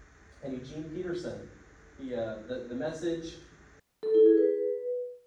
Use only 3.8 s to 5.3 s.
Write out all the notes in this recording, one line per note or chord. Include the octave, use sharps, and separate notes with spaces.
A4
E4
G#4
B4